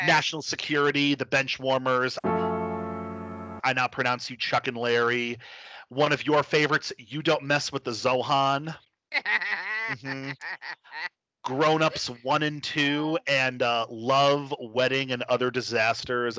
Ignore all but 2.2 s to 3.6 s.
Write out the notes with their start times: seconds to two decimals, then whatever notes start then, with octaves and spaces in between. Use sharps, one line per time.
2.24 F#2 F3 A3 C#4 A4